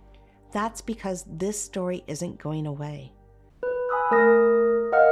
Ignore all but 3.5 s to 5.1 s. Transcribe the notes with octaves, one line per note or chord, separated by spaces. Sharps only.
B4
G#5 B5 D#6 E6 F#6
A3 A#4 D#6 A#6
A#4 D#5 F5 F#5 F6